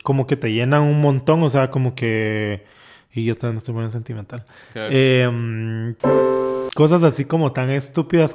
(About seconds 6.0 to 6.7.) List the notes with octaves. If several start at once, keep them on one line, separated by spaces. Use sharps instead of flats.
C3 A4 C5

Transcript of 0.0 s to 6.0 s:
como que te llenan un montón, o sea, como que... Y yo también estoy muy sentimental. Em,